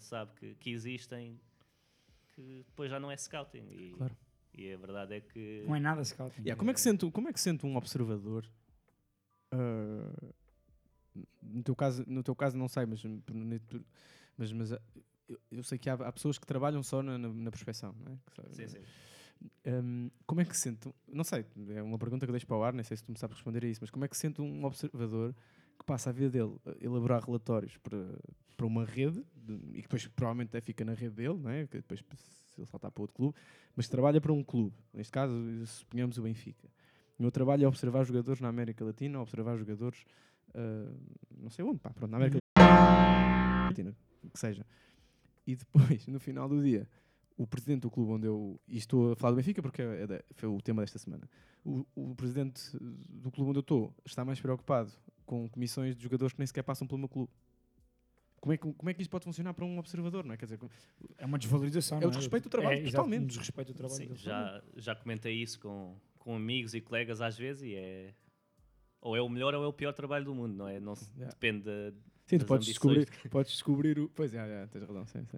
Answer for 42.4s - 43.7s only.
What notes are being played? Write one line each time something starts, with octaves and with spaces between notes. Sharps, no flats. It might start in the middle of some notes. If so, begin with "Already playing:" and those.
B1 F3